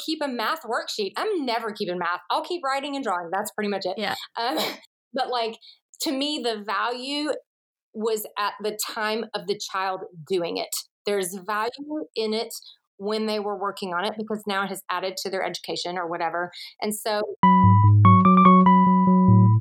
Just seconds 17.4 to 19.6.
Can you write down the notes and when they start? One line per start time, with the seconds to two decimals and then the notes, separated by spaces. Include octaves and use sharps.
17.43 F#3 B5
17.64 G#2
17.84 G#2
18.05 F#3 C#6
18.25 F#3 D6
18.37 D6
18.45 F#3 C#6
18.66 F#3 B5
18.87 F#3
19.07 F#3
19.28 A2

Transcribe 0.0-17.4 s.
keep a math worksheet. I'm never keeping math. I'll keep writing and drawing. That's pretty much it. Yeah. Um, but like to me, the value was at the time of the child doing it. There's value in it when they were working on it because now it has added to their education or whatever. And so